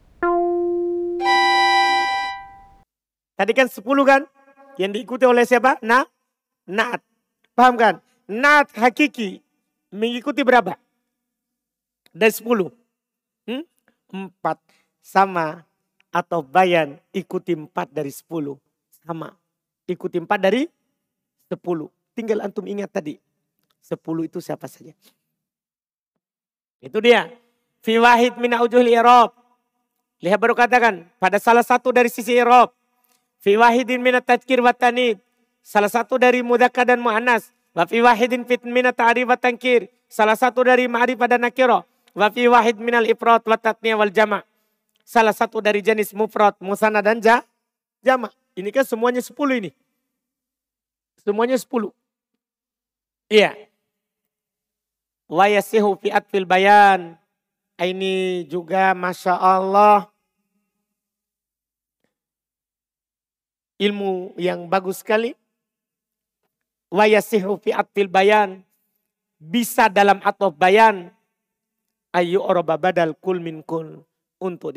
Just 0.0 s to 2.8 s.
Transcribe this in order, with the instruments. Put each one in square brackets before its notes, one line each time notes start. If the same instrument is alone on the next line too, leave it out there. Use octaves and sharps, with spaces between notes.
[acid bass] F4
[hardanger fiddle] G5 B5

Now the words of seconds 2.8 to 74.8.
Tadi kan sepuluh kan? Yang diikuti oleh siapa? Na, naat. Paham kan? Naat hakiki mengikuti berapa? Dari sepuluh. Hmm? Empat. Sama atau bayan ikuti empat dari sepuluh. Sama. Ikuti empat dari sepuluh. Tinggal antum ingat tadi. Sepuluh itu siapa saja. Itu dia. Fi wahid min aujuhil i'rab. Lihat baru katakan pada salah satu dari sisi i'rab. Fi wahidin min tadhkir wa tanid. Salah satu dari mudzakkar dan muannas. Wa fi wahidin fit min ta'rif wa tankir. Salah satu dari ma'rifah dan nakira. Wa fi wahid min al-ifrat wal jama'. Salah satu dari jenis mufrad, musanna dan ja, jama'. Ini kan semuanya sepuluh ini. Semuanya sepuluh. Iya. Wa yasihu fi atfil bayan. Ini juga Masya Allah ilmu yang bagus sekali. Wayasihu fi atil bayan. Bisa dalam atau bayan. Ayu oroba badal kul min kul. Untuk